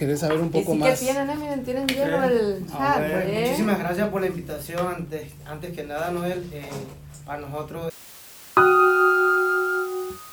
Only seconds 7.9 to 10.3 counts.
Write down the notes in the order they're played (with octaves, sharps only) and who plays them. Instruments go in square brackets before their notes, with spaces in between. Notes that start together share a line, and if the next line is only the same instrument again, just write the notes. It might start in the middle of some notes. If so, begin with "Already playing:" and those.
[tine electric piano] F#4 G5 [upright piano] D#6 F#6 [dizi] F6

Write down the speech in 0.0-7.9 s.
querer saber un Y poco sí más. que tienen, eh, miren, tienen lleno el chat, ver, ¿eh? Muchísimas gracias por la invitación. Antes, antes que nada, Noel, eh, para nosotros